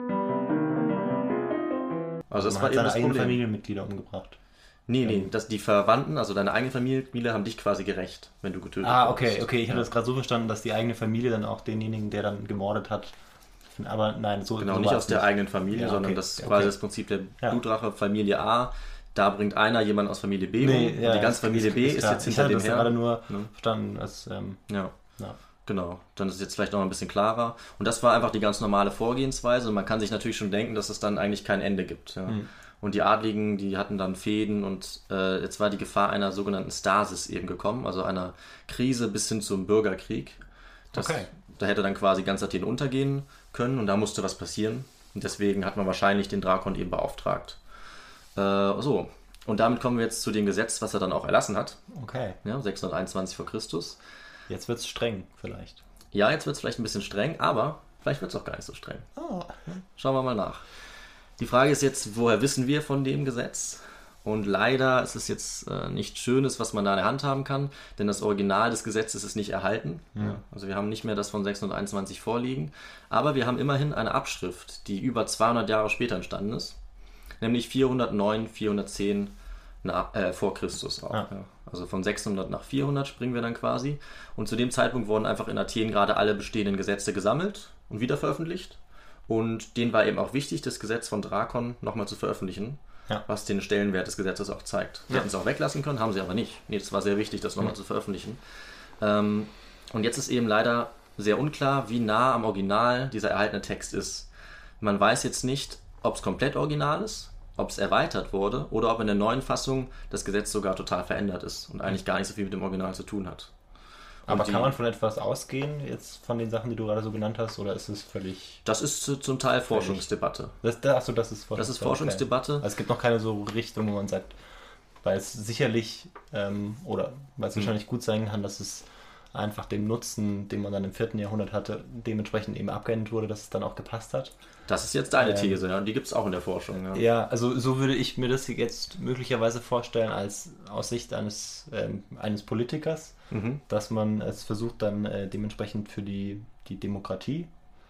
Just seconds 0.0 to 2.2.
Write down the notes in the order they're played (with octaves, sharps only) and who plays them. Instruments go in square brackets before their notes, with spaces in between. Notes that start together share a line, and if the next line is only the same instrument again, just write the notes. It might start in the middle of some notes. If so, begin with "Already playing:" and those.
Already playing: [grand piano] B3
[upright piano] G3
C3
[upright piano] D#3 [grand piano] A#3
[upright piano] C3
[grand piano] A#3
[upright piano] G3
[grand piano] A#3
B3
[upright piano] C3
[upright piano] G#3 [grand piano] F4
[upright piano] D#4
C4
E3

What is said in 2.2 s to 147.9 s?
Also das man war hat eben seine das eigenen. Familienmitglieder umgebracht. Nee, nee, dass die Verwandten, also deine eigene Familie, haben dich quasi gerecht, wenn du getötet Ah, wurdest. okay, okay. Ich Ja. das gerade so verstanden, dass die eigene Familie dann auch denjenigen, der dann gemordet hat. Aber nein, so Genau, so nicht aus der eigenen Familie, Ja, sondern okay, das ist okay. quasi das Prinzip der. Blutrache Familie A. Da bringt einer jemanden aus Familie B um. Nee, und ja, die ganze Familie das- B ist klar. jetzt Ich hinter hatte dem das her. gerade nur Ne? verstanden als, ähm, Ja, ja. genau. Dann ist es jetzt vielleicht noch ein bisschen klarer. Und das war einfach die ganz normale Vorgehensweise. Und man kann sich natürlich schon denken, dass es dann eigentlich kein Ende gibt. Ja. Hm. Und die Adligen, die hatten dann Fäden und äh, jetzt war die Gefahr einer sogenannten Stasis eben gekommen, also einer Krise bis hin zum Bürgerkrieg. Das, Okay. Da hätte dann quasi ganz Athen untergehen können und da musste was passieren. Und deswegen hat man wahrscheinlich den Drakon eben beauftragt. Äh, so, und damit kommen wir jetzt zu dem Gesetz, was er dann auch erlassen hat, Okay. ja, 621 vor Christus. Jetzt wird es streng, vielleicht. Ja, jetzt wird es vielleicht ein bisschen streng, aber vielleicht wird es auch gar nicht so streng. Schauen wir mal nach. Die Frage ist jetzt, woher wissen wir von dem Gesetz? Und leider ist es jetzt äh, nichts Schönes, was man da in der Hand haben kann, denn das Original des Gesetzes ist nicht erhalten. Ja, also wir haben nicht mehr das von 621 vorliegen, aber wir haben immerhin eine Abschrift, die über 200 Jahre später entstanden ist, nämlich 409, 410 nach, äh, vor Christus auch. Ah. Ja. Also von 600 nach 400 springen wir dann quasi. Und zu dem Zeitpunkt wurden einfach in Athen gerade alle bestehenden Gesetze gesammelt und wieder veröffentlicht. Und denen war eben auch wichtig, das Gesetz von Drakon nochmal zu veröffentlichen, Ja. was den Stellenwert des Gesetzes auch zeigt. Sie hätten es auch weglassen können, haben sie aber nicht. Nee, es war sehr wichtig, das nochmal zu veröffentlichen. Ähm, und jetzt ist eben leider sehr unklar, wie nah am Original dieser erhaltene Text ist. Man weiß jetzt nicht, ob es komplett original ist, ob es erweitert wurde oder ob in der neuen Fassung das Gesetz sogar total verändert ist und eigentlich gar nicht so viel mit dem Original zu tun hat. Aber die- kann man von etwas ausgehen, jetzt von den Sachen, die du gerade so genannt hast, oder ist es völlig. Das ist zu- zum Teil Forschungsdebatte. Das, das, achso, das ist Forschungsdebatte. Das ist Forschungsdebatte. Also es gibt noch keine so Richtung, wo man sagt, weil es sicherlich, ähm, oder weil es wahrscheinlich gut sein kann, dass es einfach dem Nutzen, den man dann im vierten Jahrhundert hatte, dementsprechend eben abgeändert wurde, dass es dann auch gepasst hat. Das ist jetzt deine Ähm, These, ja. Und die gibt es auch in der Forschung. Ja. Ja, also so würde ich mir das jetzt möglicherweise vorstellen, als aus Sicht eines, ähm, eines Politikers, Mhm. dass man es versucht, dann äh, dementsprechend für die, die Demokratie,